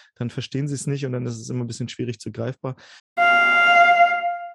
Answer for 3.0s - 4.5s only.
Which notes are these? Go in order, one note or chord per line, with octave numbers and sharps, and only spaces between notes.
F5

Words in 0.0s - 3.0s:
dann verstehen sie es nicht und dann ist es immer ein bisschen schwierig zu greifbar.